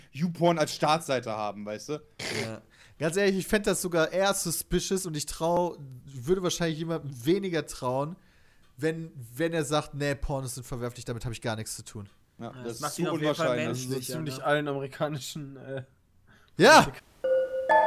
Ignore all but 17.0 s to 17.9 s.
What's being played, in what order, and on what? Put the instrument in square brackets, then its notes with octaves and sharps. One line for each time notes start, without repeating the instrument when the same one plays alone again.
[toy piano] C5
D#5 A5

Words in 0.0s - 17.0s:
YouPorn als Startseite haben, weißt du? Ja. Ganz ehrlich, ich fände das sogar eher suspicious und ich trau, würde wahrscheinlich jemandem weniger trauen, wenn, wenn er sagt, nee, Pornos sind verwerflich, damit habe ich gar nichts zu tun. Ja, das das, macht ist ihn so auf jeden Fall unwahrscheinlich. Also so ziemlich ne? allen amerikanischen. Äh, Ja,